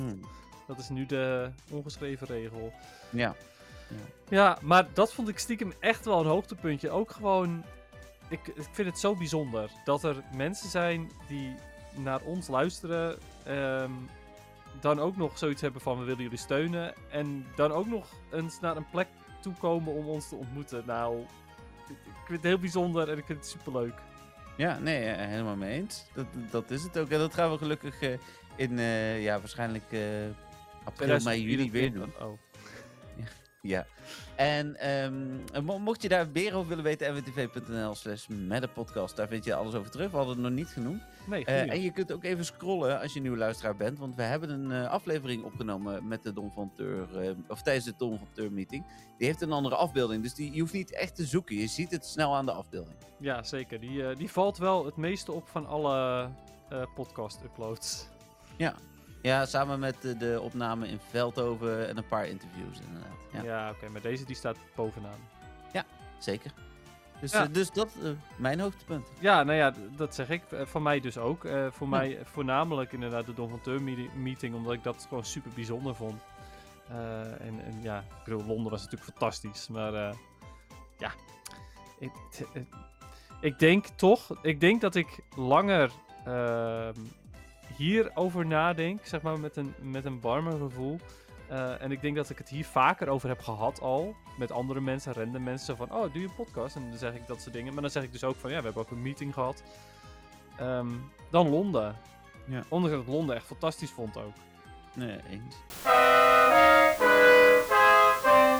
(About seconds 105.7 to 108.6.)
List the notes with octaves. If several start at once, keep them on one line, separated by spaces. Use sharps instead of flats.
C4 B4 D#5 E5 F#5 D#6
D#4 C#5 D#5 F5
G#3 D4 E4 B4
G#4 C5 E5
C4 C5 D5